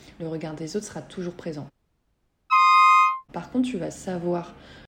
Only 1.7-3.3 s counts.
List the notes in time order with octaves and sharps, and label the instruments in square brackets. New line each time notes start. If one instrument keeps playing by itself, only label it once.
[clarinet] C6 [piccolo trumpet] D#6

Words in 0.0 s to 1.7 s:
le regard des autres sera toujours présent.